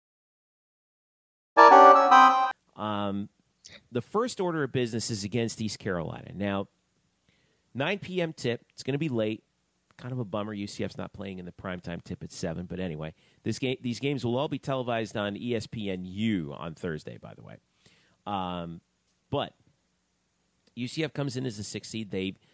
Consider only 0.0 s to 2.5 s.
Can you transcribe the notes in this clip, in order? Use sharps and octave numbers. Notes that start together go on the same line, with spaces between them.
E4 A#4 D5 G#5 A5
C#4 D4 G4 F#5
C#4 E6
C4 G5 B5 D#6 E6
G5